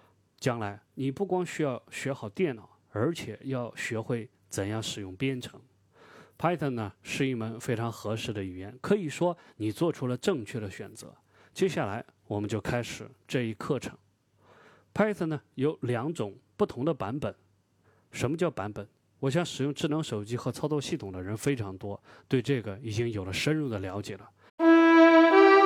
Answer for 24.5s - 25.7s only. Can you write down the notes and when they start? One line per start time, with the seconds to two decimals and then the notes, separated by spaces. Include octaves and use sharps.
24.61 E4
25.34 G4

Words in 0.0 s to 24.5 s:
将来你不光需要学好电脑，而且要学会怎样使用编程。Python 呢是一门非常合适的语言，可以说你做出了正确的选择。接下来我们就开始这一课程。Python 呢有两种不同的版本。什么叫版本？我想使用智能手机和操作系统的人非常多，对这个已经有了深入的了解了。